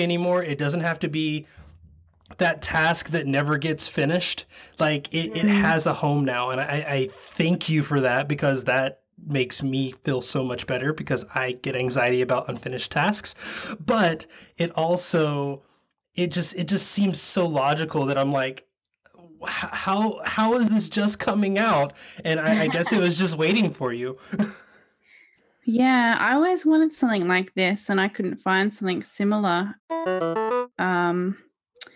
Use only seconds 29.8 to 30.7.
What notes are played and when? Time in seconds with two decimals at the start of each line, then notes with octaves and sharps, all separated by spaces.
29.91 E4
30.06 F#3
30.21 E3
30.36 A3
30.50 B3